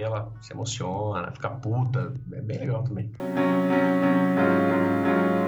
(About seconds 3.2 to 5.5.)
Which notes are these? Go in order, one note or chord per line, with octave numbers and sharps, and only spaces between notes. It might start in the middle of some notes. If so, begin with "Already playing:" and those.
Already playing: C3 F#3 C#4
C3 F#3 C#4
C3 F#3 C#4
C3 F#3 C#4
G#2 F#3 C#4 F4
G#2 F#3 C#4 F4
G#2 F#3 C#4 F4